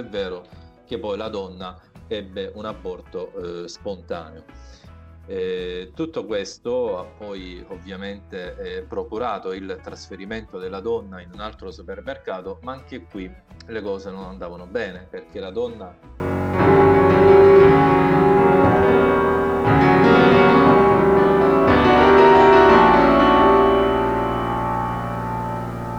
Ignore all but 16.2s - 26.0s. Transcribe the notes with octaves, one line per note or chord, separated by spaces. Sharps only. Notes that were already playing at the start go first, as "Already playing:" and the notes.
Already playing: F#1 F#2 E3 F#3 A#3
F#3
G1 F#2 D3 E3 G3
F#3
F#3
E3 G3
G3
F#3
F#3
F#3
D2 C#3 E3
F#3
E3 G3
F#3 A#3
C#4
E1 E2 B2 G3 B3
B3
A#3 C#4
D2 C#3 E3
F#3
G3
A#3
G3 B3
A#3 C#4
A#3 C#4
C#2 B2 E3 G3
F#3
E3 G3
B3 D4
C#4 E4
E1 D2 D3 B3 D4
D4 F#4
A#4
E4 G4
F#4 A#4
E4 G4
D4 F#4
A#1 A#2 D4 F#4
C#4 E4
D4 F#4
E4 G4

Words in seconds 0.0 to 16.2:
è vero che poi la donna ebbe un aborto eh, spontaneo. Eh, tutto questo ha poi ovviamente eh, procurato il trasferimento della donna in un altro supermercato, ma anche qui le cose non andavano bene perché la donna